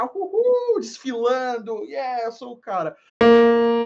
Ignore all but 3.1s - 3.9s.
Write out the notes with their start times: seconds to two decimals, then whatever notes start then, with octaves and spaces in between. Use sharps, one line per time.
3.21 A#3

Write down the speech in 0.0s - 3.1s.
Uhul, desfilando. Yeah, eu sou o cara.